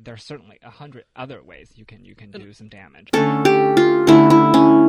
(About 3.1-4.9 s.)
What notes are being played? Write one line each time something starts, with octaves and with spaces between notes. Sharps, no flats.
D3 A3 C#4 A4
G4
F4
D3 A3 C#4 E4
E4
C#4